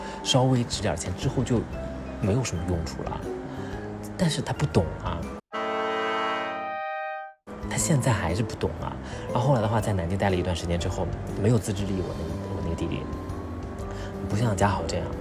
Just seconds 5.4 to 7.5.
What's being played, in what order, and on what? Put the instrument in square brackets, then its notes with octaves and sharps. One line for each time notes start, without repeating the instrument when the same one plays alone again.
[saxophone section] F#2 A2 A3 [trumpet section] D#5 G5